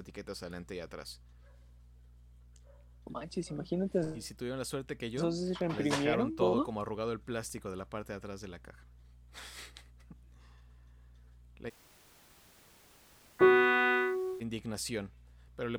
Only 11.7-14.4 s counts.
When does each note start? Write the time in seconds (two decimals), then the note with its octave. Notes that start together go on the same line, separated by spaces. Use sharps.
13.41 B3 F#4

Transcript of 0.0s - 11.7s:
etiquetas adelante y atrás. manches, imagínate. Y si tuvieron la suerte que yo, Entonces les dejaron todo todo. como arrugado el plástico de la parte de atrás de la caja. la